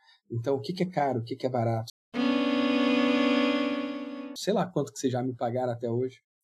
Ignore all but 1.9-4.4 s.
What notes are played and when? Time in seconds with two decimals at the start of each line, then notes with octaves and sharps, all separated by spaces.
2.14 B3 C#4 D4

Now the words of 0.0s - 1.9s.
Então, o que, que é caro, o que, que é barato?